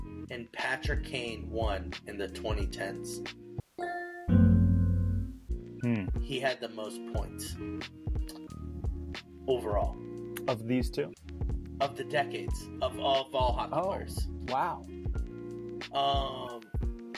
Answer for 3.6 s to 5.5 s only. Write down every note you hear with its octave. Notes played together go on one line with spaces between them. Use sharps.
F4 F5 A6
G#1 F#2 F3 A3 B3 C4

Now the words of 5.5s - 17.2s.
Hmm. He had the most points overall Of these two. of the decades of all, of all hockey Oh. players. Wow. Um,